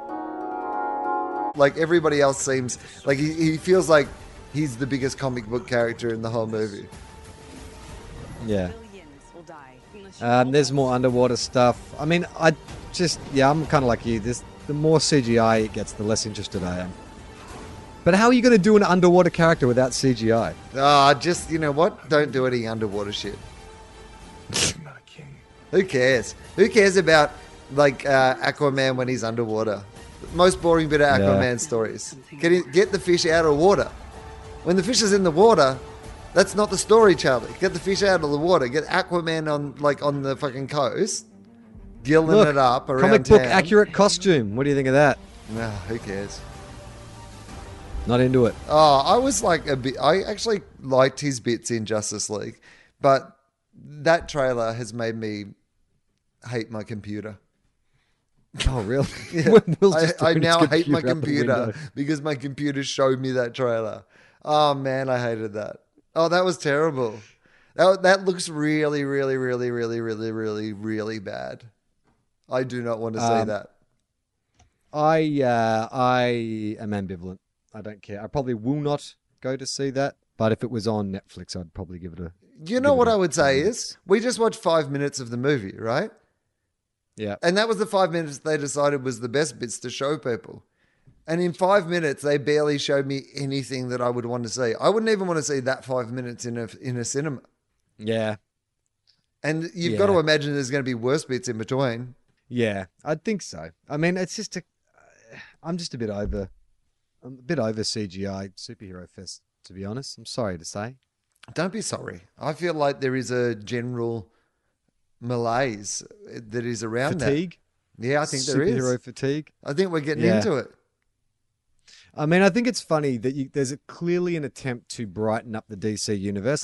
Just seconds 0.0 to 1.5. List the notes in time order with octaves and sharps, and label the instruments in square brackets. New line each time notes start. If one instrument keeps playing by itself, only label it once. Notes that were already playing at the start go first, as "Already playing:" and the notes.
Already playing: [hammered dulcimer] C#3 F3 A#3 C#4
D#4 F#4
G#4
A#4
F4 G#4
F#4 A#4
F4 G#4
D#4 F#4 G#4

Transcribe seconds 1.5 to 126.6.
Like everybody else seems like he, he feels like he's the biggest comic book character in the whole movie. Yeah. Um, there's more underwater stuff. I mean, I just yeah, I'm kind of like you. This the more CGI it gets, the less interested I am. But how are you going to do an underwater character without CGI? Ah, just you know what? Don't do any underwater shit. I'm not a king. Who cares? Who cares about like uh, Aquaman when he's underwater? Most boring bit of Yeah. Aquaman stories. Get it, get the fish out of water. When the fish is in the water, that's not the story, Charlie. Get the fish out of the water. Get Aquaman on like on the fucking coast, gilling Look, it up around comic book town. accurate costume. What do you think of that? Nah, who cares? Not into it. Oh, I was like a bit. I actually liked his bits in Justice League, but that trailer has made me hate my computer. Oh, really? Yeah. Will's I, I now hate my computer because my computer showed me that trailer. Oh man, I hated that. Oh, that was terrible. That, that looks really, really, really, really, really, really, really bad. I do not want to see Um, that. I uh, I am ambivalent. I don't care. I probably will not go to see that. But if it was on Netflix, I'd probably give it a. You know what I would say is we just watched five minutes of the movie, right? Yeah. And that was the five minutes they decided was the best bits to show people. And in five minutes, they barely showed me anything that I would want to see. I wouldn't even want to see that five minutes in a in a cinema. Yeah. And you've got to imagine there's going to be worse bits in between. Yeah, I think so. I mean, it's just a. I'm just a bit over. I'm a bit over CGI superhero fest, to be honest. I'm sorry to say. Don't be sorry. I feel like there is a general malaise that is around Fatigue. that. Yeah, I think there is. superhero fatigue. I think we're getting Yeah. into it. I mean, I think it's funny that you, there's a, clearly an attempt to brighten up the DC universe.